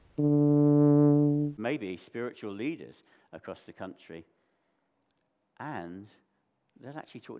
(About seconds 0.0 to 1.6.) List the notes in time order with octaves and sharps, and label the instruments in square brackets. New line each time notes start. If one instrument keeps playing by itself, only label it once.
[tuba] D3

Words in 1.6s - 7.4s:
maybe spiritual leaders across the country. And they'll actually talk